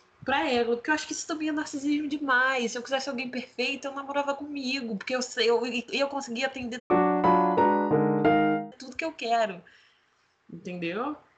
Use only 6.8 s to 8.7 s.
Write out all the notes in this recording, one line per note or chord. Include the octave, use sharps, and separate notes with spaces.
F#3 D4 F#4 D6
F#3 D4 F4 B5
G#3 D4 F#4 B4 A#5
D3 G#3 D#4 A#4
D#3 G#3 D#4 A#4 F5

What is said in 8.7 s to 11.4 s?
tudo que eu quero. Entendeu?